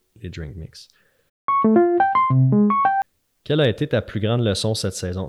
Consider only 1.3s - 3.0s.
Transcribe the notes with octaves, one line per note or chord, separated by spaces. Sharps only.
C#6
A3
F4
G5
C6
C3
G#3
C#6
G5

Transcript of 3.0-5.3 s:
Quelle a été ta plus grande leçon cette saison?